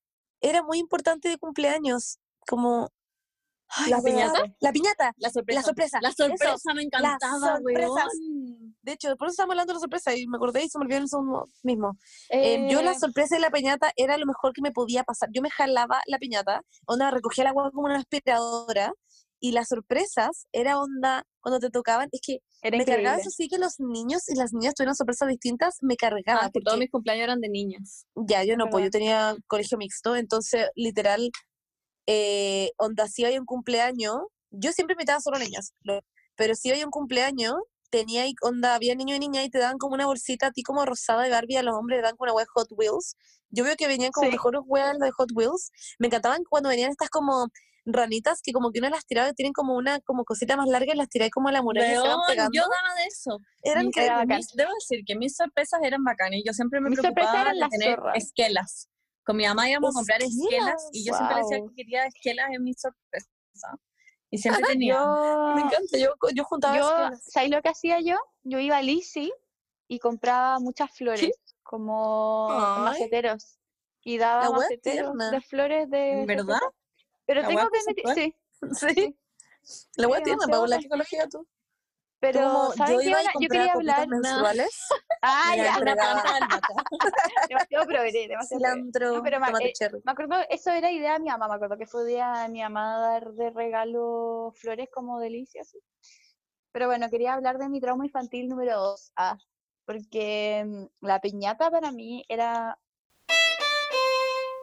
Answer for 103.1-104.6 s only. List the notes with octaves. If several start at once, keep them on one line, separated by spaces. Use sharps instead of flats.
E5
D5
C5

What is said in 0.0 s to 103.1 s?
era muy importante de cumpleaños, como... Ay, ¿La piñata? La piñata. La sorpresa. La sorpresa. La sorpresa Eso, me encantaba. De hecho, por eso estamos hablando de la sorpresa y me acordé y se me olvidó en el segundo mismo. Eh, yo la Eh, sorpresa de la piñata era lo mejor que me podía pasar. Yo me jalaba la piñata, onda, recogía el agua como una aspiradora y las sorpresas era onda, cuando te tocaban, es que era me cargaba increíble. eso sí que los niños y las niñas tuvieran sorpresas distintas, me cargaba. Ah, que todos porque- mis cumpleaños eran de niñas. ya, yo no, pues yo tenía colegio mixto, entonces literal, eh, onda, si hay un cumpleaños, yo siempre invitaba solo niñas, pero si hay un cumpleaños, tenía ahí, onda, había niño y niña y te daban como una bolsita a ti como rosada de Barbie, a los hombres le dan como una wea de Hot Wheels. Yo veo que venían como Sí. mejores weas de Hot Wheels. Me encantaban cuando venían estas como ranitas que como que uno las tiraba tienen como una como cosita más larga y las tiráis como a la muralla y se van Weón, pegando. yo daba de eso. Eran Era mis- debo decir que mis sorpresas eran bacanas y yo siempre me Mis preocupaba eran de las tener zorras. esquelas. Con mi mamá íbamos a comprar Esquelas, y yo siempre le decía wow. que quería esquelas en mis sorpresas. Y siempre tenía. Yo, me encanta, yo, yo juntaba yo, esquelas. ¿sabes lo que hacía yo? Yo iba a Lisi y compraba muchas flores, como Ay. maceteros. Y daba maceteros de flores de... ¿En verdad? Pero La tengo que conceptual. sí, Sí. La Sí, tierna, demasiado Paula. ¿qué ecología tú? pero Como ¿saben yo qué? Yo quería hablar... menstruales, Ah, ya, albahaca. demasiado progre, demasiado progre. No, pero ma- eh. Me acuerdo, eso era idea de mi mamá, me acuerdo que fue idea de mi mamá dar de regalo flores como delicias. sí. Pero bueno, quería hablar de mi trauma infantil número dos, ah, porque mm, la piñata para mí era